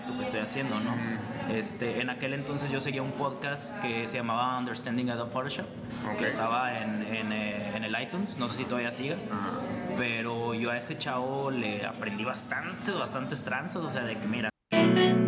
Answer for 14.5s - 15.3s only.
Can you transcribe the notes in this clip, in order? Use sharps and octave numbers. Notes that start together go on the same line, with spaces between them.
B2 F#3 A3 E4
F#4